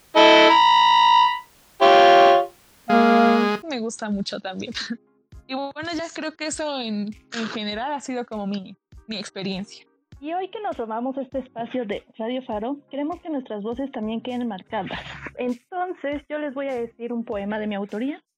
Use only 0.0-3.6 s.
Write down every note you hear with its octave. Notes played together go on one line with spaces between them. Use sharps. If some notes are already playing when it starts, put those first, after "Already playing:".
E4 A4 D#5
A#5 B5
F4 G4 C#5
G#3 A#3 F5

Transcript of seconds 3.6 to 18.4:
me gusta mucho también. y bueno, ya creo que eso en, en general ha sido como mi, mi experiencia. Y hoy que nos tomamos este espacio de Radio Faro, queremos que nuestras voces también queden marcadas. Entonces yo les voy a decir un poema de mi autoría,